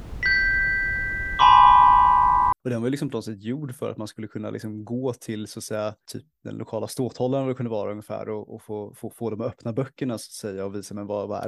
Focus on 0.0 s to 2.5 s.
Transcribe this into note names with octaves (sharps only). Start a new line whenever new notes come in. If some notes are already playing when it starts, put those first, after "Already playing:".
G6 B6
G#5 A5 B5 C6 D6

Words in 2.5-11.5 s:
Och den var ju liksom på något sätt gjord för att man skulle kunna liksom gå till så att säga typ den lokala ståthållaren det kunde vara ungefär och, och få, få, få de öppna böckerna så att säga och visa men vad, vad är